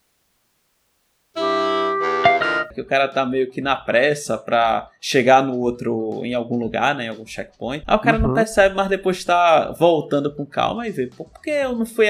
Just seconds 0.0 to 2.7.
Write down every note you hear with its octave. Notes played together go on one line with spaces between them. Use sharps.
G2 E4 G4
E2 E3
F5
A#2 D3 E3 D#5 F6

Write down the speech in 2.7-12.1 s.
Que o cara tá meio que na pressa pra chegar no outro, em algum lugar, né? Em algum checkpoint. Aí o cara não Uhum. percebe, mas depois tá voltando com calma e vê, pô, por que eu não fui